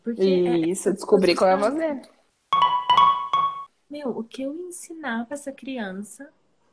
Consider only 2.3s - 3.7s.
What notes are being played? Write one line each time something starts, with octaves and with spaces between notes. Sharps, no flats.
C#6
B5
B5
C#6
C#6